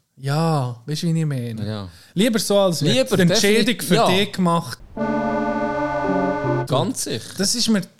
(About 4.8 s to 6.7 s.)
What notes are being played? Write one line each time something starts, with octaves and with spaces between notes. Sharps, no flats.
C#3 A3 A#3 D4
F#3 C#4 G4
C3 F4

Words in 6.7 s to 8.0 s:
Ganz sicher. Das ist mir,